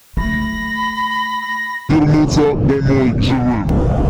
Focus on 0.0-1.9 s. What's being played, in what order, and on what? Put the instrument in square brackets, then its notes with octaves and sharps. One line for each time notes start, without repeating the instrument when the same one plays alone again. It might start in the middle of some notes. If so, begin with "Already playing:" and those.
[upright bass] A3 [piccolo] B5 [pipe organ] A#6